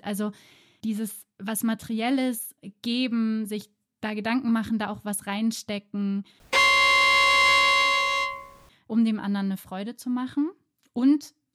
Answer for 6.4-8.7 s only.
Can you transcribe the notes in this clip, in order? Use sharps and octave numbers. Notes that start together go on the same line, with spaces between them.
C#5 C6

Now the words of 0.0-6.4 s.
Also dieses was Materielles geben, sich da Gedanken machen, da auch was reinstecken,